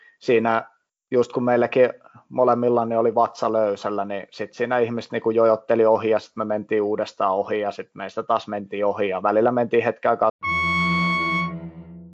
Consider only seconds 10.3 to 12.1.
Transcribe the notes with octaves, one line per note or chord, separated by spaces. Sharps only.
E2 F3 C#6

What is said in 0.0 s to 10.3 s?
siinä just kun meilläkin molemmilla niin oli vatsa löysällä, niin sitten siinä ihmiset niin kuin jojotteli ohi ja sitten me mentiin uudestaan ohi ja sitten meistä taas mentiin ohi ja välillä mentiin hetken aikaa